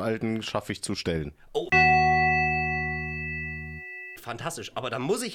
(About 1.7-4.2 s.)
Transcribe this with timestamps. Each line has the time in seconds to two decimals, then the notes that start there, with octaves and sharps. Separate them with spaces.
1.72 D#2 F#4 B6 E7